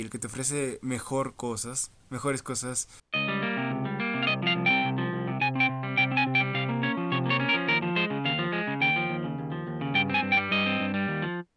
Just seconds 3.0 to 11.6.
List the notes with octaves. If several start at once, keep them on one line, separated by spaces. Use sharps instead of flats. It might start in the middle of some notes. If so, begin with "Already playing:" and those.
C#2 D#5
G3
A#3
C3
C#2
G3
A#3
C3
F5
C2 D#5
F3 F5
C2
C3 G5
C2
F3
C2
C3
C3 G#5
C4 G5
C3
G3
C3 G5
C4
G#5
C3
G5
G3
C3 F5
A#3
C#4 C#5
F3
C3 C#5
A#3 C#5
C#4
A#4
F3
D#2 A#4
F3
G#3 C5
C#3
D#2 F5
F3
G#3
C#3
D#2 G5
F3
D#2
C#3
D#2
F3
D#2
C#3
G2 G5
C4 G#5
G2
G5
G3
G2 D#5
C4
G2
G3
D#2
F3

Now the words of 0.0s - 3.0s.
el que te ofrece mejor cosas mejores cosas